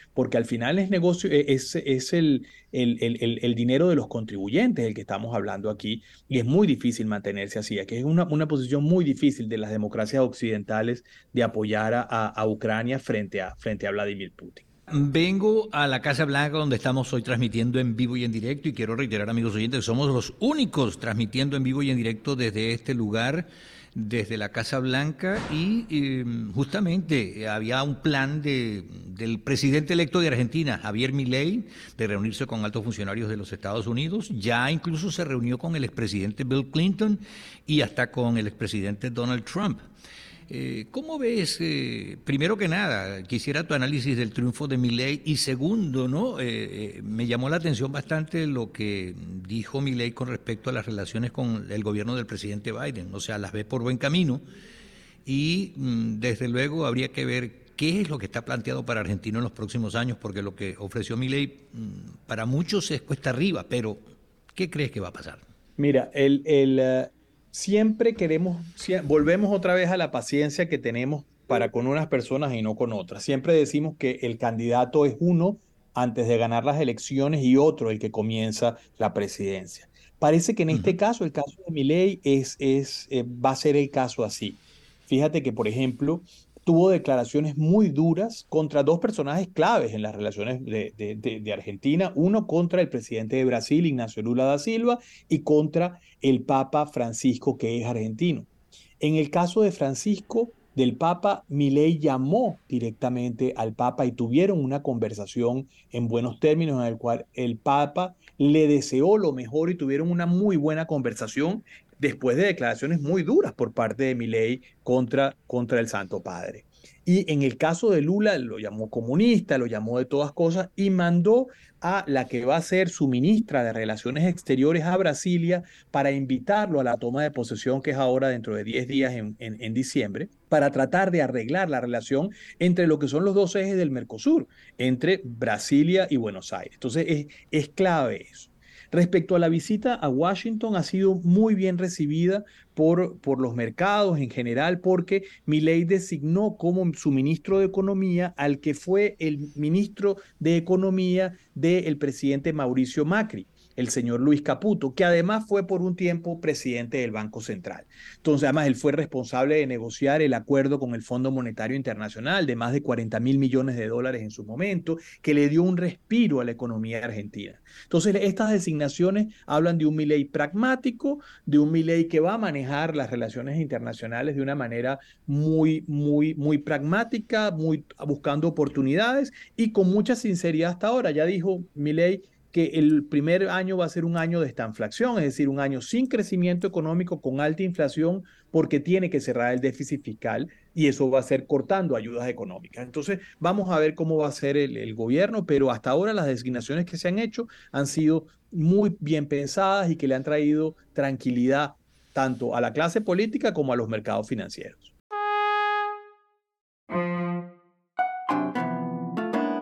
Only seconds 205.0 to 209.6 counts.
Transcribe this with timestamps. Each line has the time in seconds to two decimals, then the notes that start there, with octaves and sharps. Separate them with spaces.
205.13 G#4
206.90 F3
207.99 F#5
208.29 F#2 C3 D4 G5 G#5 C6
208.55 C3 E3 F3 B3
209.17 A3 F4
209.33 G#3 A#3 B3 C#4 D4 E4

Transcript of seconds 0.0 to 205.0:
porque al final es negocio, e, es, el, dinero de los contribuyentes el que estamos hablando aquí y es muy difícil mantenerse así. Aquí es una, una posición muy difícil de las democracias occidentales de apoyar a, a Ucrania frente a, frente a Vladimir Putin. Vengo a la Casa Blanca donde estamos hoy transmitiendo en vivo y en directo y quiero reiterar amigos oyentes que somos los únicos transmitiendo en vivo y en directo desde este lugar, desde la Casa Blanca y em, justamente había un plan de, del presidente electo de Argentina, Javier Milei, de reunirse con altos funcionarios de los Estados Unidos, ya incluso se reunió con el expresidente Bill Clinton y hasta con el expresidente Donald Trump. Eh, ¿Cómo ves, eh, primero que nada, quisiera tu análisis del triunfo de Milei y segundo, ¿no? Eh, me llamó la atención bastante lo que dijo Milei con respecto a las relaciones con el gobierno del presidente Biden, o sea, las ve por buen camino y mm, desde luego habría que ver qué es lo que está planteado para Argentina en los próximos años, porque lo que ofreció Milei mm, para muchos es cuesta arriba, pero ¿qué crees que va a pasar? Mira, el, el siempre queremos, volvemos otra vez a la paciencia que tenemos para con unas personas y no con otras. Siempre decimos que el candidato es uno antes de ganar las elecciones y otro el que comienza la presidencia. Parece que en este caso, el caso de Milei es, es, eh, va a ser el caso así. Fíjate que, por ejemplo, tuvo declaraciones muy duras contra dos personajes claves en las relaciones de, Argentina, uno contra el presidente de Brasil, Ignacio Lula da Silva, y contra el Papa Francisco, que es argentino. En el caso de Francisco, del Papa, Milei llamó directamente al Papa y tuvieron una conversación en buenos términos en el cual el Papa le deseó lo mejor y tuvieron una muy buena conversación después de declaraciones muy duras por parte de Milei contra, contra el Santo Padre. Y en el caso de Lula lo llamó comunista, lo llamó de todas cosas y mandó a la que va a ser su ministra de Relaciones Exteriores a Brasilia para invitarlo a la toma de posesión que es ahora dentro de 10 días en, en, diciembre, para tratar de arreglar la relación entre lo que son los dos ejes del Mercosur, entre Brasilia y Buenos Aires. Entonces es, es clave eso. Respecto a la visita a Washington, ha sido muy bien recibida por, por los mercados en general, porque Milei designó como su ministro de Economía al que fue el ministro de Economía del presidente Mauricio Macri el señor Luis Caputo, que además fue por un tiempo presidente del Banco Central. Entonces, además, él fue responsable de negociar el acuerdo con el Fondo Monetario Internacional de más de 40 mil millones de dólares en su momento, que le dio un respiro a la economía argentina. Entonces, estas designaciones hablan de un Milei pragmático, de un Milei que va a manejar las relaciones internacionales de una manera muy, muy, muy pragmática, muy buscando oportunidades y con mucha sinceridad hasta ahora. Ya dijo Milei que el primer año va a ser un año de estanflación, es decir, un año sin crecimiento económico, con alta inflación, porque tiene que cerrar el déficit fiscal y eso va a ser cortando ayudas económicas. Entonces, vamos a ver cómo va a ser el, el gobierno, pero hasta ahora las designaciones que se han hecho han sido muy bien pensadas y que le han traído tranquilidad tanto a la clase política como a los mercados financieros.